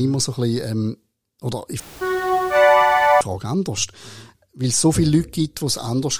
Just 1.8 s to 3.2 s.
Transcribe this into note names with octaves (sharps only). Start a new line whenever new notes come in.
F#4
D5 F#5 A5 B5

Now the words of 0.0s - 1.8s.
immer so ein bisschen, ähm, oder ich